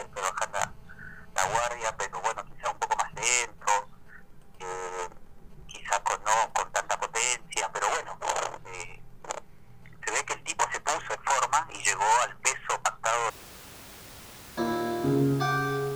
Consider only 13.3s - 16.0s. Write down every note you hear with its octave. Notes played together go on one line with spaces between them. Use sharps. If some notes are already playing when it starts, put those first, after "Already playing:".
D#2 A#2 E4
C#3
G4 F#5 G5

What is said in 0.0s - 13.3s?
eh, trabajando guardia, pero bueno, quizá un poco más lento, eh, quizá con, no con tanta potencia, pero bueno, eh, se ve que el tipo se puso en forma y llegó al peso pactado